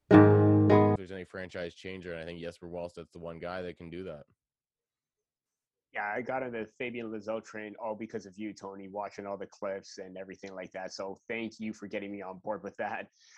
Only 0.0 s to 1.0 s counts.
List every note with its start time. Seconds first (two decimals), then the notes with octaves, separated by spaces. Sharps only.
0.11 G#2 D#3 G#3
0.70 G#3 B3 G#4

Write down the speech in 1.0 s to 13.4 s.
there's any franchise changer. And I think Jesper Wallstedt's the one guy that can do that. Yeah, I got on the Fabian Lysell train all because of you, Tony, watching all the clips and everything like that. So thank you for getting me on board with that.